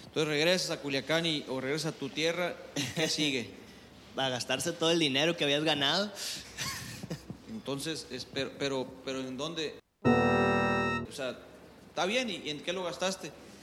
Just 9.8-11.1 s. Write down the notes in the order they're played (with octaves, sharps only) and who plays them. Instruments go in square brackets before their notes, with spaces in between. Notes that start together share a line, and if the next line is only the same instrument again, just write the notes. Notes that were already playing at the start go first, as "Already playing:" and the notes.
[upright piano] D#1 [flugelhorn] G3 [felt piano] B3 A4 [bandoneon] A#5 E6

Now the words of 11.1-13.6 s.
O sea, está bien, ¿y en qué lo gastaste?